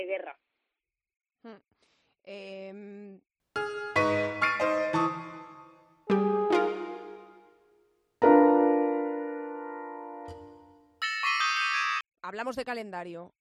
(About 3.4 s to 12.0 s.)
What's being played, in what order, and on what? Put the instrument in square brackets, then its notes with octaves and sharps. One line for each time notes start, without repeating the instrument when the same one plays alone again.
[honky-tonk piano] G#4 F6
G#2 D#4 B4 C#6 B6 D#7
C#6 F6 A6 C7 D7 D#7
D#4 C5 D#5
E3 A5 C#6 D#6
[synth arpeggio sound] G3 G4 [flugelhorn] G#4
[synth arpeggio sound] D#4 F4 A#4
[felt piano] D4 F4 A#4 B4 A#5
[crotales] E6 A6 A#6 C#7 E7 G7
C#6 D6 B6 C7 D#7 G7
C#6 D#6 G6 G7
G6 C#7
G#6 D7 E7